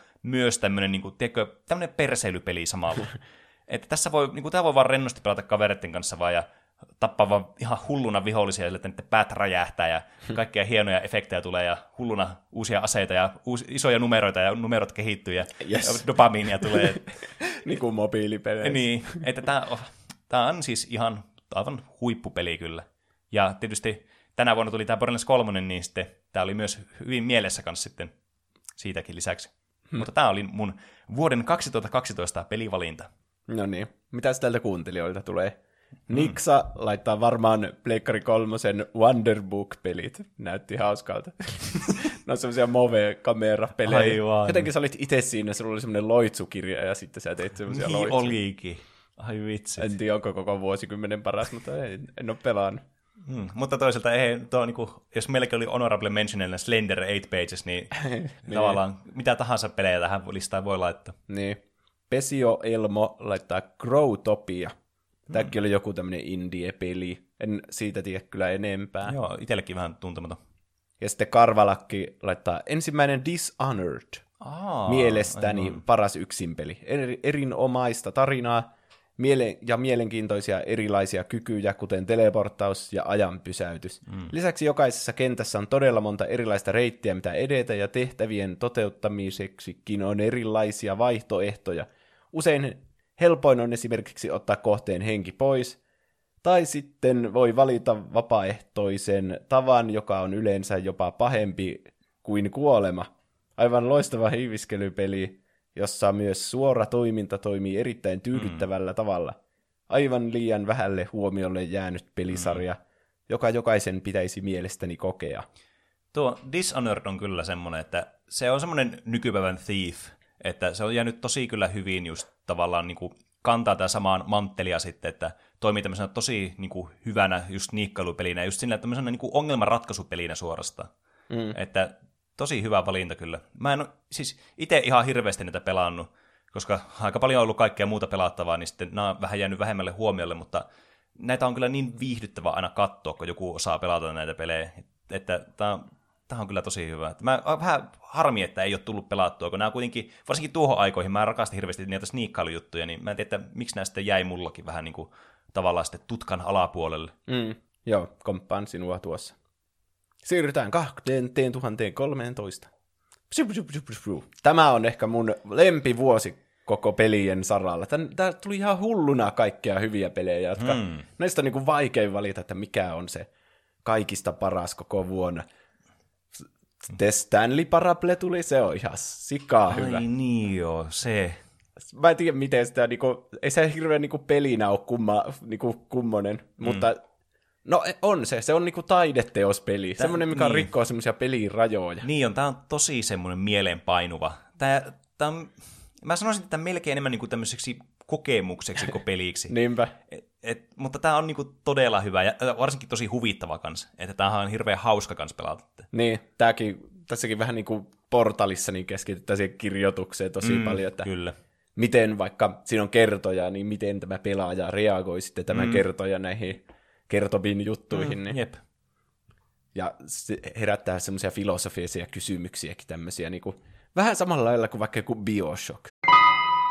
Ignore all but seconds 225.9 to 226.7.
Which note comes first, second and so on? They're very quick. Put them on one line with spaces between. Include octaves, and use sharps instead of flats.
C7 B5 D#6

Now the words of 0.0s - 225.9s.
myös tämmöinen, niin kuin, tiedätkö, tämmöinen perseilypeli samalla. että tässä voi, niin kuin, tämä voi vaan rennosti pelata kavereiden kanssa vaan ja tappaa vaan ihan hulluna vihollisia, että niiden päät räjähtää ja kaikkea hienoja efektejä tulee ja hulluna uusia aseita ja uusi, isoja numeroita ja numerot kehittyy ja Yes. dopamiinia tulee. niin kuin mobiilipeleissä. niin, että tämä on, tämä on siis ihan aivan huippupeli kyllä. Ja tietysti tänä vuonna tuli tämä Borderlands 3, niin sitten tämä oli myös hyvin mielessä kanssa sitten siitäkin lisäksi. Hmm. Mutta tämä oli mun vuoden 2012 pelivalinta. No niin. Mitäs tältä kuuntelijoilta tulee? Niksa laittaa varmaan Pleikkari kolmosen Wonderbook-pelit. Näytti hauskalta. ne on semmoisia move-kamerapelejä. Aivan. Jotenkin sä olit itse siinä, sulla oli semmoinen loitsukirja ja sitten sä teit semmoisia Niin loitsuja. olikin. Ai vitsi. En tiedä, onko koko vuosikymmenen paras, mutta en, en ole pelannut. Hmm. Mutta toisaalta ei, tuo, niin kuin, jos meilläkin oli honorable mentionilla Slender 8 Pages, niin, niin tavallaan mitä tahansa pelejä tähän listaan voi laittaa. Niin. Pesio Elmo laittaa Growtopia. Tämäkin oli joku tämmöinen indie-peli. En siitä tiedä kyllä enempää. Joo, itsellekin vähän tuntematon. Ja sitten Karvalakki laittaa ensimmäinen Dishonored. Aa, Mielestäni aivan. paras yksinpeli. Er, erinomaista tarinaa miele- ja mielenkiintoisia erilaisia kykyjä, kuten teleporttaus ja ajanpysäytys. Mm. Lisäksi jokaisessa kentässä on todella monta erilaista reittiä, mitä edetä, ja tehtävien toteuttamiseksikin on erilaisia vaihtoehtoja. Usein helpoin on esimerkiksi ottaa kohteen henki pois, tai sitten voi valita vapaaehtoisen tavan, joka on yleensä jopa pahempi kuin kuolema. Aivan loistava hiiviskelypeli, jossa myös suora toiminta toimii erittäin tyydyttävällä mm. tavalla. Aivan liian vähälle huomiolle jäänyt pelisarja, mm. joka jokaisen pitäisi mielestäni kokea. Tuo Dishonored on kyllä semmoinen, että se on semmoinen nykypäivän thief, että se on jäänyt tosi kyllä hyvin just tavallaan niin kuin kantaa tämän samaan manttelia sitten, että toimii tämmöisenä tosi niin kuin hyvänä just niikkailupelinä, just sillä tämmöisenä niin kuin ongelmanratkaisupelinä suorastaan. Mm. Että tosi hyvä valinta kyllä. Mä en ole, siis itse ihan hirveästi näitä pelannut, koska aika paljon on ollut kaikkea muuta pelattavaa, niin sitten nämä on vähän jäänyt vähemmälle huomiolle, mutta näitä on kyllä niin viihdyttävä aina katsoa, kun joku osaa pelata näitä pelejä, että tämä on, tämä on kyllä tosi hyvä. Mä vähän harmi, että ei ole tullut pelattua, kun nämä kuitenkin, varsinkin tuohon aikoihin, mä rakastin hirveästi niitä sniikkailujuttuja, niin mä en tiedä, että miksi sitten jäi mullakin vähän niin kuin tavallaan sitten tutkan alapuolelle. Mm. Joo, komppaan sinua tuossa. Siirrytään 2013. Psu, psu, psu, psu, psu. Tämä on ehkä mun lempivuosi koko pelien saralla. Tää tuli ihan hulluna kaikkea hyviä pelejä, jotka mm. näistä on niinku vaikein valita, että mikä on se kaikista paras koko vuonna. The Stanley Parable tuli, se on ihan sikaa Ai hyvä. niin joo, se. Mä en tiedä, miten sitä, niinku, ei se hirveän niinku, pelinä ole kumma, niinku, kummonen, mm. mutta no on se, se on niinku taideteospeli, Tää, semmoinen, mikä niin. rikkoo semmoisia pelin rajoja. Niin on, tämä on tosi semmoinen mieleenpainuva. Tää, tää on, mä sanoisin, että tämä melkein enemmän niinku tämmöiseksi kokemukseksi kuin peliksi. Niinpä. Et, et, mutta tämä on niinku todella hyvä ja varsinkin tosi huvittava kans. Että tämähän on hirveän hauska kans pelata. Niin, tääkin, tässäkin vähän niin kuin portalissa niin keskitytään siihen kirjoitukseen tosi mm, paljon, että Kyllä. miten vaikka siinä on kertoja, niin miten tämä pelaaja reagoi sitten tämä mm. kertoja näihin kertoviin juttuihin. Mm, niin. Jep. Ja se herättää semmoisia filosofisia kysymyksiäkin tämmöisiä, niin kuin, vähän samalla lailla kuin vaikka joku Bioshock.